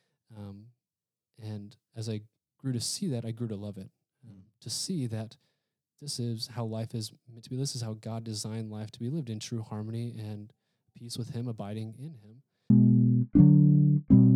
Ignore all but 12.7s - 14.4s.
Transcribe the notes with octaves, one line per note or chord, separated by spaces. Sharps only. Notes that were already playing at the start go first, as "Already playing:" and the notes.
Already playing: B2 G#3 B3
D3 F#3 B3 D4
B2 G3 C4